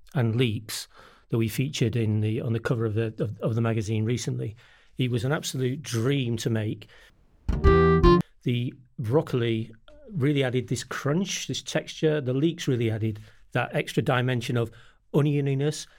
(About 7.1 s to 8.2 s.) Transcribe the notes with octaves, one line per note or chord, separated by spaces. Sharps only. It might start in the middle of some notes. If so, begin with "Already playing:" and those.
D2 D#3
E2 E3 G4
D3 F3 F4